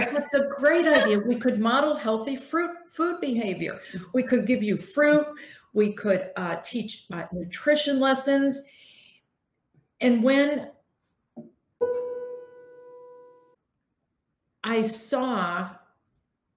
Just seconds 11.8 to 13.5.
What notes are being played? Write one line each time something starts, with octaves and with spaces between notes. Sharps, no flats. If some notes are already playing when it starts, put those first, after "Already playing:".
B4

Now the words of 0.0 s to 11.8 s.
That's a great idea. We could model healthy fruit food behavior. We could give you fruit. We could uh, teach uh, nutrition lessons. And when